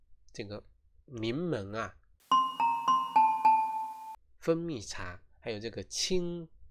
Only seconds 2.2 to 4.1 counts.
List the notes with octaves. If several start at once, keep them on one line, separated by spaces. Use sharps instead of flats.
C6
A#5
C6
A5
A5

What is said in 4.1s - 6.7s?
蜂蜜茶，还有这个青